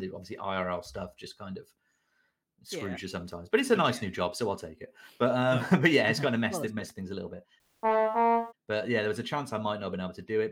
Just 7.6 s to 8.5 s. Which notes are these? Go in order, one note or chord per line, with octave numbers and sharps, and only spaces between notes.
A3
A#3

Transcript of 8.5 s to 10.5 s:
But yeah, there was a chance I might not have been able to do it,